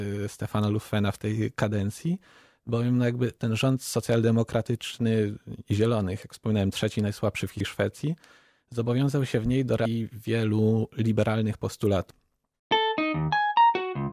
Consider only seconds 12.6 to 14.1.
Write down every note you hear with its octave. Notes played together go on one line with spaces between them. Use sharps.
A4
D#4
D#2
G#5
A#5
F#4
C#2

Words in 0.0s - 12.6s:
y, Stefana Luffena w tej kadencji, bowiem no jakby ten rząd socjaldemokratyczny i zielonych, jak wspominałem, trzeci najsłabszy w Szwecji, zobowiązał się w niej do wielu liberalnych postulatów.